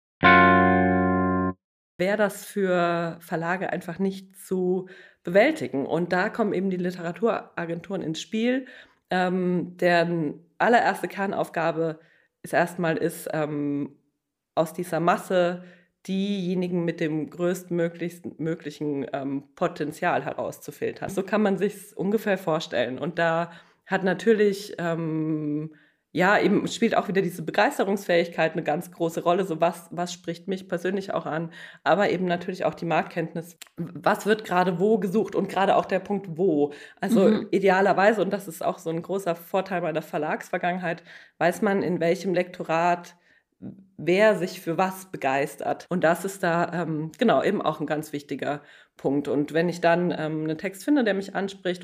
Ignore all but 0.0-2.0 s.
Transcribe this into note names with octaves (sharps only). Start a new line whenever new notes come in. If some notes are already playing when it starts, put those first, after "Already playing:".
F#2 F4 F#5